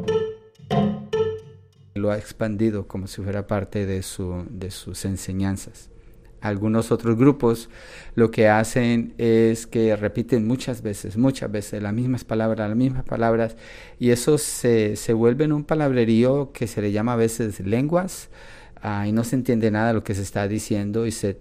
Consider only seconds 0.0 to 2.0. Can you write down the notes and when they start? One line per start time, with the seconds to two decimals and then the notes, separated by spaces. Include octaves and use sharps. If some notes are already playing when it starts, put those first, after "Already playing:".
Already playing: A2 F3
0.08 A4
0.71 C#2 C#3 F3
1.13 A4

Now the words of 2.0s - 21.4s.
lo ha expandido como si fuera parte de, su, de sus enseñanzas. Algunos otros grupos lo que hacen es que repiten muchas veces, muchas veces las mismas palabras, las mismas palabras, y eso se, se vuelve en un palabrerío que se le llama a veces lenguas, ah, y no se entiende nada de lo que se está diciendo y se,